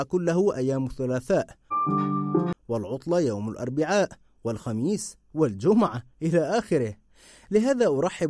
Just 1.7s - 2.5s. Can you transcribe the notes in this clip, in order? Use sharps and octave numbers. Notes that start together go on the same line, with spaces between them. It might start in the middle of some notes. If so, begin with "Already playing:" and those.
Already playing: D6
D3 G3
F3